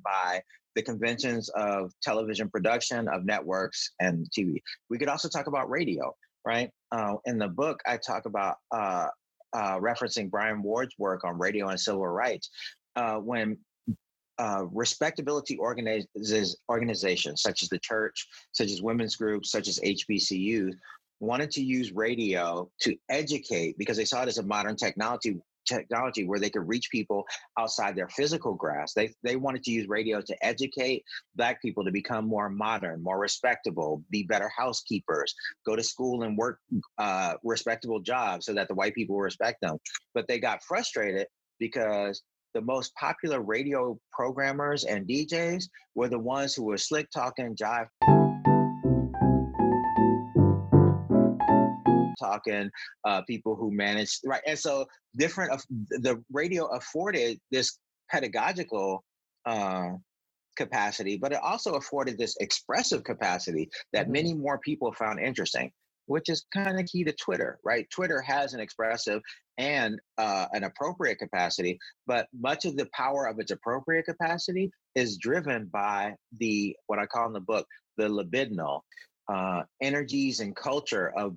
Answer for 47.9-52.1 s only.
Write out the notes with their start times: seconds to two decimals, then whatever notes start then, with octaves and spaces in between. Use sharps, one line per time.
48.02 A5
48.07 D3 G3 B3 E4 G#5
48.45 D3 G3 B3 E4 A5
48.83 C2 B2 G3 C4 E4
49.14 G5
49.21 C2 B2 G3 C4 E4 G#5
49.54 A5
49.59 A2 F#3 B3 G#5
49.72 A5
49.84 A5
49.96 A2 F#3 B3 A5
50.35 G2 D3 F3
50.72 G2 D3 F3
51.10 B2 G#3 C#4 E4
51.40 G#5
51.48 B2 G#3 C#4 E4 A5
51.85 C3 F3 A#3 G#5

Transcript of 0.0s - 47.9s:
by the conventions of television production, of networks, and TV. We could also talk about radio, right? Uh, in the book, I talk about uh, uh, referencing Brian Ward's work on radio and civil rights, uh, when uh, respectability organizes, organizations such as the church, such as women's groups, such as HBCUs, wanted to use radio to educate because they saw it as a modern technology technology where they could reach people outside their physical grasp. They they wanted to use radio to educate black people to become more modern, more respectable, be better housekeepers, go to school and work uh, respectable jobs so that the white people respect them. But they got frustrated because the most popular radio programmers and DJs were the ones who were slick talking, jive